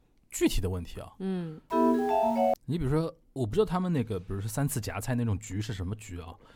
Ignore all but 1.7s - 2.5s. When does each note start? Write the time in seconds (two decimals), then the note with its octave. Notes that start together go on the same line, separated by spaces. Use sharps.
1.71 B3 E4 G4 A4 E5 B5
1.94 G#4 G5
2.09 E5 F5 A5
2.23 A#3
2.36 C#5 E5 F#5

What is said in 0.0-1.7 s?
具体的问题啊，嗯。